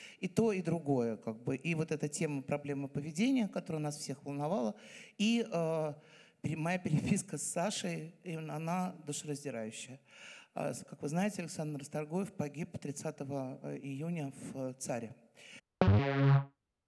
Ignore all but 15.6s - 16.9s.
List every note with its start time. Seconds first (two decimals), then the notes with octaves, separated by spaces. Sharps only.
15.81 F#3
15.87 G2
15.93 G#2
15.99 C#3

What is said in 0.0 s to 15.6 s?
и то, и другое. Как бы. И вот эта тема проблемы поведения, которая нас всех волновала, и э, моя переписка с Сашей, она душераздирающая. А, как вы знаете, Александр Расторгуев погиб 30 э, июня в э, ЦАРе.